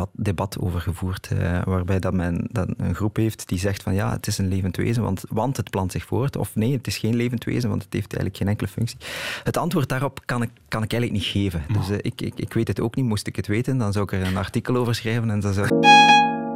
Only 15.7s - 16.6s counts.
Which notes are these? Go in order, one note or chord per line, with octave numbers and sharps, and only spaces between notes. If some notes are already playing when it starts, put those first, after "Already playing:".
Already playing: E3 A#3 C#4
G#5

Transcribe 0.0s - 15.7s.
debat, over gevoerd. eh, waarbij dat men dat een groep heeft die zegt van ja, het is een levend wezen, want, want het plant zich voort. Of nee, het is geen levend wezen, want het heeft eigenlijk geen enkele functie. Het antwoord daarop kan ik, kan ik eigenlijk niet geven. Dus eh, ik, ik, ik weet het ook niet. Moest ik het weten, dan zou ik er een artikel over schrijven en dan zou